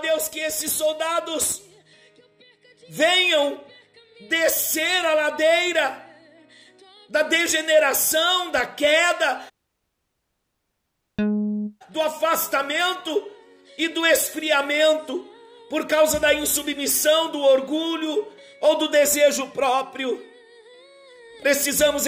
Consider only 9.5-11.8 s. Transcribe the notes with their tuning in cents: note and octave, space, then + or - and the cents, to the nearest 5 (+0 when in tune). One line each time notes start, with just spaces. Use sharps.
G#3 +15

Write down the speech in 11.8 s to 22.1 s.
do afastamento e do esfriamento por causa da insubmissão, do orgulho, ou do desejo próprio. Precisamos